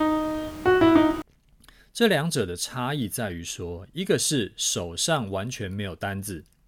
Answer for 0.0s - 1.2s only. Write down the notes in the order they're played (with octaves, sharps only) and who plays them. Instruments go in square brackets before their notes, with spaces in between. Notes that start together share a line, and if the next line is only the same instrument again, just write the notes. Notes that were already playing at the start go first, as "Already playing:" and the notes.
Already playing: [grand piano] D#4
F#4
E4
D#4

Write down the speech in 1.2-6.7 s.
这两者的差异在于说，一个是手上完全没有单子，